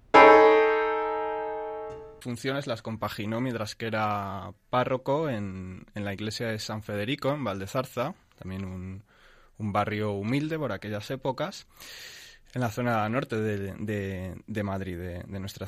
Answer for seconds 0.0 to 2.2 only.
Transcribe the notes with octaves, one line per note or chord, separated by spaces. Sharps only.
D#4 G#4 A4 C#5 G5 B5